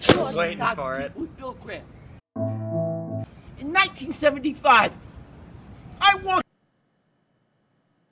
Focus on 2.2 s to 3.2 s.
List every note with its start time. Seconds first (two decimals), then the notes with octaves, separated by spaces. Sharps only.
2.36 A2
2.71 E3
3.08 A2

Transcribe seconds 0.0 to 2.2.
was waiting 200,000 it. people with Bill Graham.